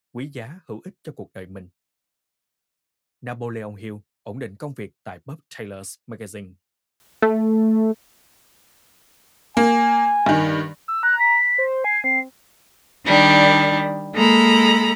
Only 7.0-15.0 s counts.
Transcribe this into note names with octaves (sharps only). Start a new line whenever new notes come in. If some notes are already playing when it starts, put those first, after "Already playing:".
A3
A#3 G#5
G2 D#3
E6
A#5 F#6
B6
C5
G#5 C7
C4 C7
D#3 G3 D4
G#3 A#3 A4 A#5 B5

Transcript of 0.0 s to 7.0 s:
quý giá hữu ích cho cuộc đời mình. Napoleon Hill ổn định công việc tại Bob Taylor's Magazine.